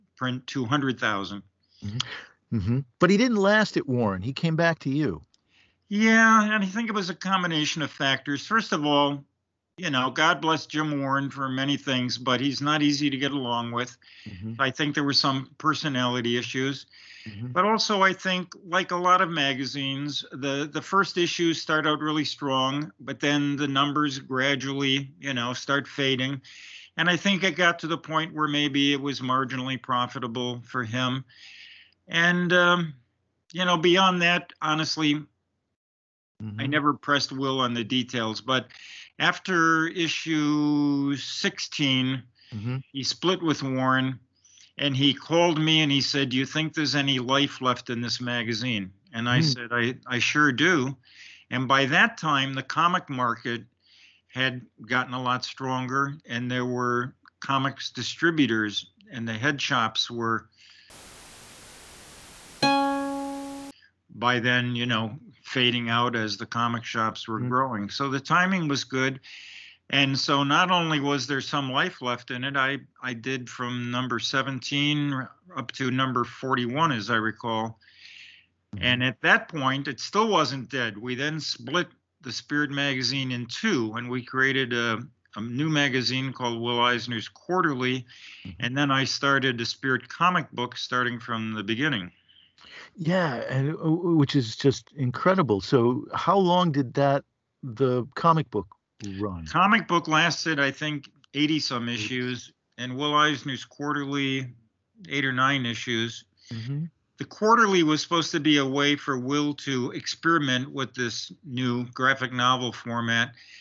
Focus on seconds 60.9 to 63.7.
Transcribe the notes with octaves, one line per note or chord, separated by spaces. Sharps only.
C#4 G#5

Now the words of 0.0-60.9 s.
print two hundred thousand. Mm-hmm. mm-hmm. But he didn't last at Warren. He came back to you. Yeah, and I think it was a combination of factors. First of all, you know, God bless Jim Warren for many things, but he's not easy to get along with. Mm-hmm. I think there were some personality issues. Mm-hmm. But also I think like a lot of magazines, the the first issues start out really strong, but then the numbers gradually, you know, start fading. And I think it got to the point where maybe it was marginally profitable for him. And um, you know, beyond that, honestly, mm-hmm. I never pressed Will on the details, but after issue 16, mm-hmm. he split with Warren and he called me and he said, Do you think there's any life left in this magazine? And I mm. said, I, I sure do. And by that time, the comic market had gotten a lot stronger and there were comics distributors and the head shops were